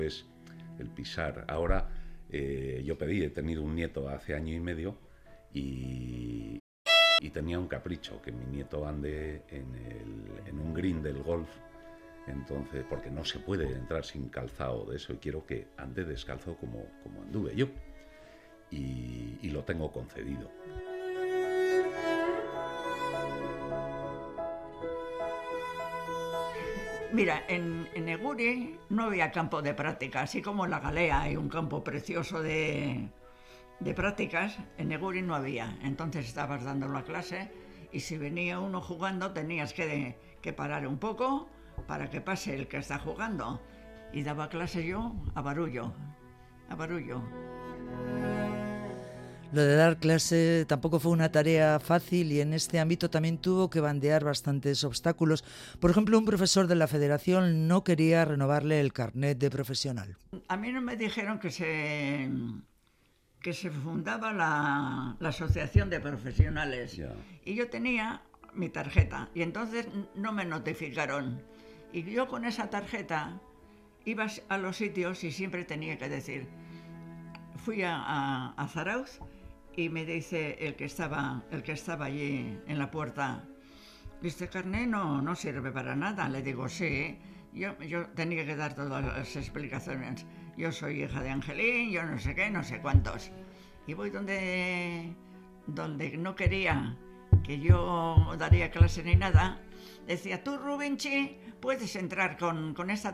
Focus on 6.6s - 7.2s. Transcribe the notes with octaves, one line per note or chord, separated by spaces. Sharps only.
E5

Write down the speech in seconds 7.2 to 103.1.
y tenía un capricho, que mi nieto ande en, el- en un green del golf. Entonces, porque no se puede entrar sin calzado de eso y quiero que ande descalzo como, como anduve yo y, lo tengo concedido. Mira, en, en, Eguri no había campo de práctica, así como en la Galea hay un campo precioso de, de prácticas, en Eguri no había. Entonces estabas dando la clase y si venía uno jugando tenías que, que parar un poco para que pase el que está jugando. Y daba clase yo a barullo, a barullo. Lo de dar clase tampoco fue una tarea fácil y en este ámbito también tuvo que bandear bastantes obstáculos. Por ejemplo, un profesor de la federación no quería renovarle el carnet de profesional. A mí no me dijeron que se, que se fundaba la, la asociación de profesionales Ya. y yo tenía mi tarjeta y entonces no me notificaron. Y yo con esa tarjeta iba a los sitios y siempre tenía que decir, fui a, a, a Zarauz y me dice el que estaba, el que estaba allí en la puerta, este carnet no, no sirve para nada. Le digo, sí. Yo, yo tenía que dar todas las explicaciones. Yo soy hija de Angelín, yo no sé qué, no sé cuántos. Y voy donde, donde no quería que yo daría clase ni nada. Decía, tú, Rubinchi, puedes entrar con, con esta